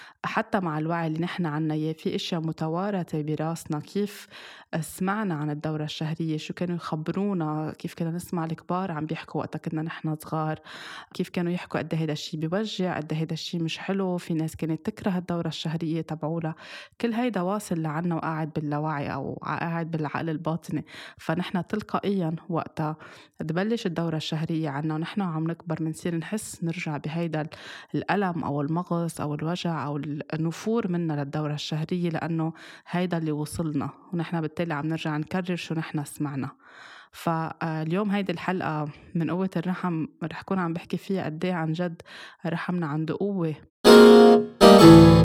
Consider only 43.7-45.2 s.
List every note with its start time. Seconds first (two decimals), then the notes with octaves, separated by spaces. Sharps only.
43.85 G#3 A#3 C4 F4 F#4 A#4
44.61 G3 A3 A#3 D#4 G4
44.78 D2 A2 E3 G#4 A4 C#6